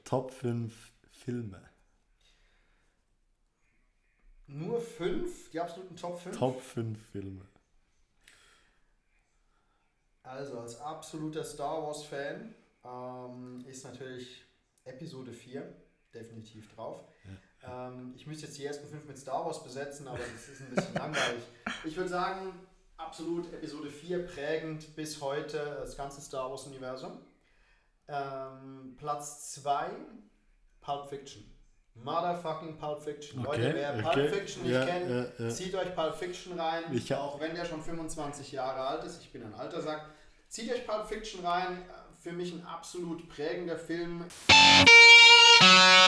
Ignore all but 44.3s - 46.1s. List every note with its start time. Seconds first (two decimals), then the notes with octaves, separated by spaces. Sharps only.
44.50 F#2 A5
44.88 A#4
45.62 F#3